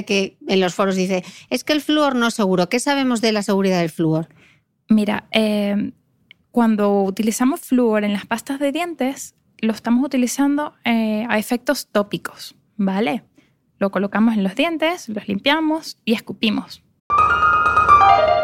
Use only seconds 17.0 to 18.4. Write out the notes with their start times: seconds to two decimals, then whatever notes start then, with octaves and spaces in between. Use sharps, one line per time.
17.10 D6
17.18 D#6
17.30 F6
17.42 D#6
17.53 D#6
17.66 D#6
17.77 D#6
17.89 D6
18.01 G5
18.09 F5
18.18 D#5
18.28 F5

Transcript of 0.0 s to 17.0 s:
que en los foros dice, es que el flúor no es seguro. ¿Qué sabemos de la seguridad del flúor? Mira, eh, cuando utilizamos flúor en las pastas de dientes, lo estamos utilizando eh, a efectos tópicos, ¿vale? Lo colocamos en los dientes, los limpiamos y escupimos.